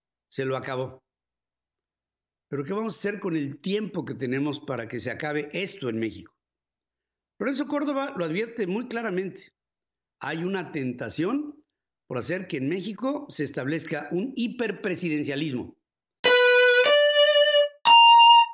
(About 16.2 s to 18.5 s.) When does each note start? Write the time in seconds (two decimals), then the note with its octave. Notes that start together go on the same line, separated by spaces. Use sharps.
16.25 B4
16.86 D5
17.87 A#5